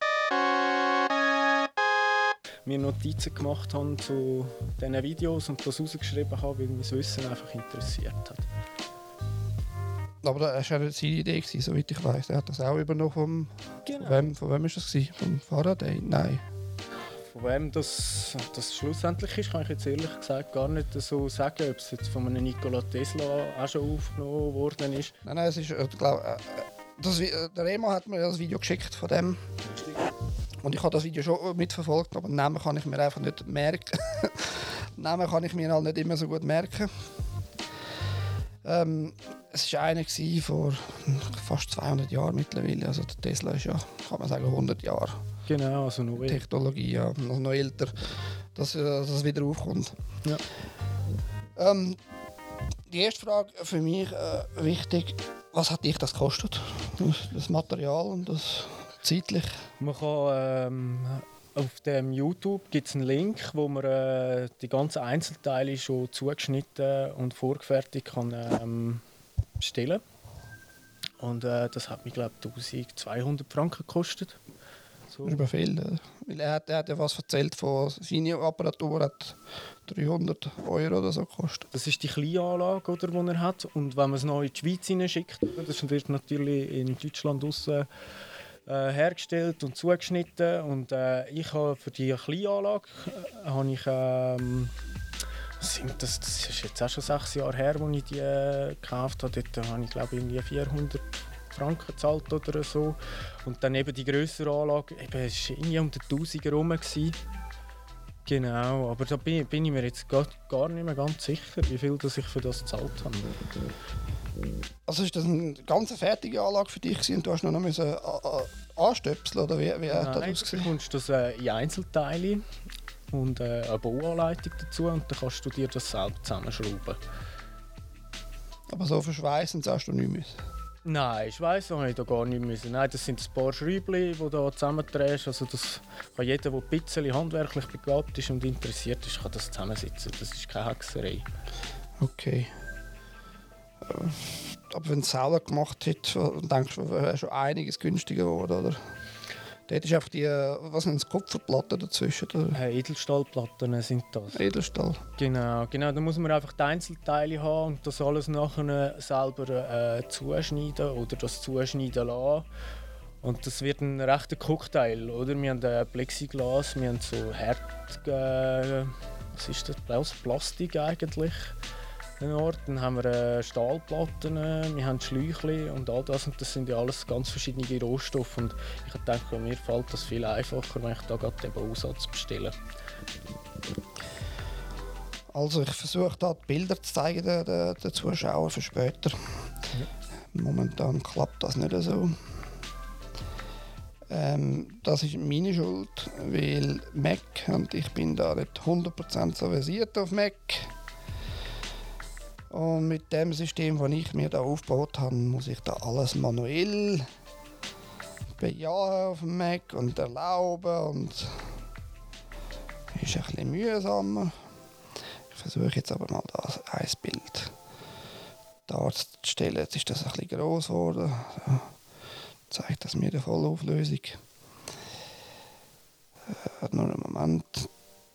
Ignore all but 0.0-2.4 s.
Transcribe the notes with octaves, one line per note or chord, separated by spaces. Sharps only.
D5 D#5
C#4 F#4 C5
C#4 D#5 G#5
G#4 C5 G#5